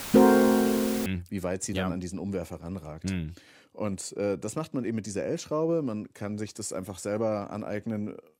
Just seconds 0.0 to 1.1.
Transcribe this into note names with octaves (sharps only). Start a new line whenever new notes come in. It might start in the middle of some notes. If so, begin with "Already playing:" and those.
A3 C4 F#4 A#4 C5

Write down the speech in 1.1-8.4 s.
wie weit sie dann Ja. an diesen Umwerfer ranragt. Und äh, das macht man eben mit dieser L-Schraube. Man kann sich das einfach selber aneignen,